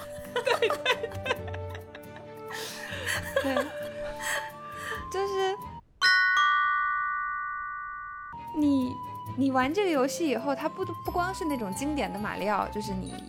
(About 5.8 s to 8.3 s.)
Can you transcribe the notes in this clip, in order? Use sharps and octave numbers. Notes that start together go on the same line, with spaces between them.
C#6 F#6 A#6 B6
D6